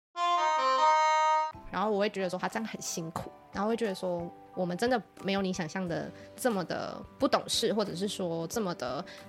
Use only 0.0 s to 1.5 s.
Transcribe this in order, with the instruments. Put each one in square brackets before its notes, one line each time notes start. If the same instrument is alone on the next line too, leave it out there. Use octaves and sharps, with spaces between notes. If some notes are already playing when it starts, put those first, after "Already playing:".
[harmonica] F4
D#4
C4
D#4